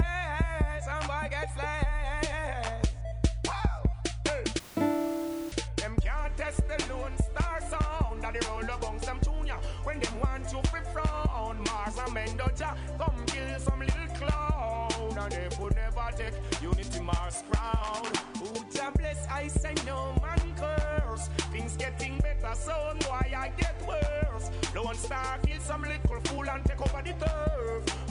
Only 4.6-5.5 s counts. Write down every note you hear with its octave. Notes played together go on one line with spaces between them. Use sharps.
D4 E4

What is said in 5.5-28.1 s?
That they roll the bunks, them junior. When them want you free from Mars and Mendoja, come kill some little clown. And they would never take Uni-T Mars crown. To bless, I say no man curse. Things getting better, so why I get worse. Lone Star kill some little fool and take over the turf.